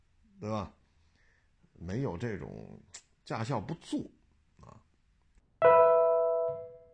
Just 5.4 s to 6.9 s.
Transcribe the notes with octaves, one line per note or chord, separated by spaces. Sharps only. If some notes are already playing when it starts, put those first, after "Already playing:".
B4 E5